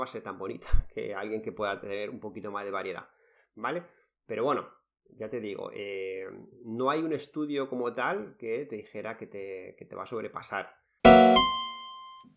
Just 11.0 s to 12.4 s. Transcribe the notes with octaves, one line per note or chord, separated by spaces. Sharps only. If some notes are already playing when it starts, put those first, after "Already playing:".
F#3 A#3 B4 E5
C6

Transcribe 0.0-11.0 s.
a ser tan bonita que alguien que pueda tener un poquito más de variedad, ¿vale? Pero bueno, ya te digo, eh, no hay un estudio como tal que te dijera que te, va a sobrepasar.